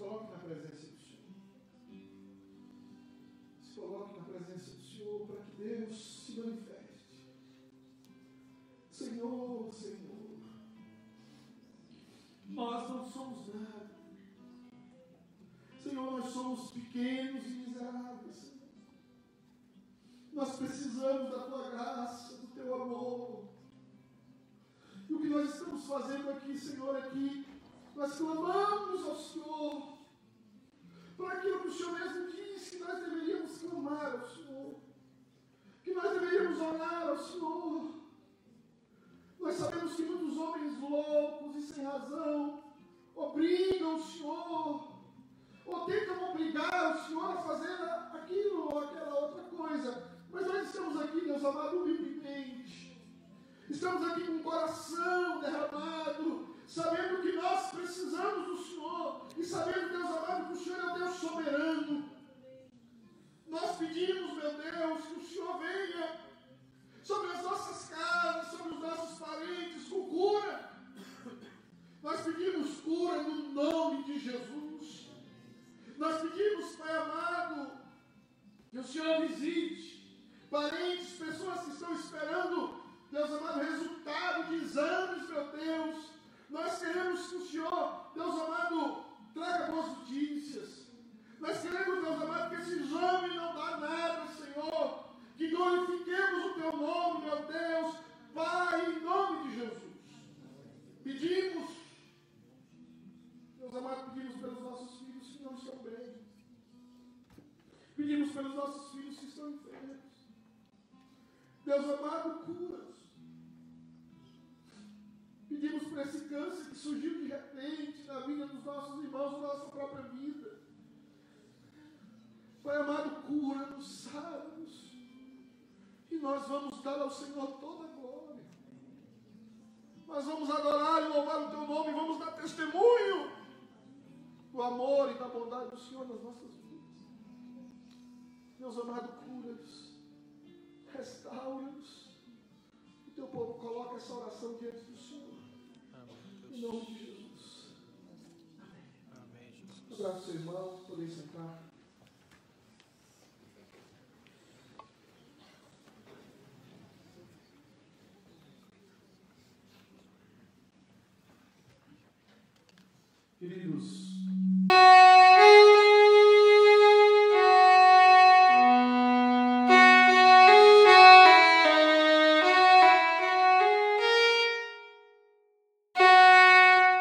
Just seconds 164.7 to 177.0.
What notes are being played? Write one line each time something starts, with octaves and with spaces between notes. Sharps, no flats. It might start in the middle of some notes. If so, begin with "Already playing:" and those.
Already playing: F#4
G#4
G#4
F#4
B3
F#4
F#4
G#4
F#4
E4
D#4
F#4
E4
F#4
G#4
A#4
F#4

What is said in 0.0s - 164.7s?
coloque na presença do Senhor. Se coloque na presença do Senhor para que Deus se manifeste. Senhor, Senhor, nós não somos nada. Senhor, nós somos pequenos e miseráveis. Nós precisamos da tua graça, do teu amor. E o que nós estamos fazendo aqui, Senhor, é que nós clamamos ao Senhor para aquilo que o Senhor mesmo disse que nós deveríamos clamar ao Senhor, que nós deveríamos orar ao Senhor. Nós sabemos que muitos homens loucos e sem razão obrigam o Senhor ou tentam obrigar o Senhor a fazer aquilo ou aquela outra coisa. Mas nós estamos aqui, Deus amado, humildemente. Estamos aqui com o coração derramado, sabendo que nós precisamos do Senhor e sabendo, Deus amado, que o Senhor é o Deus soberano. Nós pedimos, meu Deus, que o Senhor venha sobre as nossas casas, sobre os nossos parentes, com cura. Nós pedimos cura no nome de Jesus. Nós pedimos, Pai amado, que o Senhor visite parentes, pessoas que estão esperando, Deus amado, resultado de exames, meu Deus. Nós queremos que o Senhor, Deus amado, traga boas notícias. Nós queremos, Deus amado, que esse exame não dá nada, Senhor. Que glorifiquemos o Teu nome, meu Deus, Pai, em nome de Jesus. Pedimos, pelos nossos filhos que estão enfermos. Deus amado, cura-os. Pedimos por esse câncer que surgiu de repente na vida dos nossos irmãos, na nossa própria vida. Pai amado, cura-nos, sara-nos. E nós vamos dar ao Senhor toda a glória. Nós vamos adorar e louvar o Teu nome, vamos dar testemunho do amor e da bondade do Senhor nas nossas vidas. Meus amados, cura-nos, restaura-nos. O teu povo coloca essa oração diante do Senhor. Amém. Em nome de Jesus. Amém. Amém Jesus. Abraço seu irmão, poder sentar. Queridos,